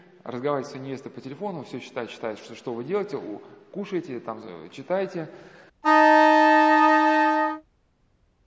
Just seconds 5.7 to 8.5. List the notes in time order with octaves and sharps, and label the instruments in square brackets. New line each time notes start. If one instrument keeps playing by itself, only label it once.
[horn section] D#4 D#5 A5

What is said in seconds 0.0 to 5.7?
разговариваете с невестой по телефону, все читаете, читаете, что, что вы делаете, кушаете, там, читаете,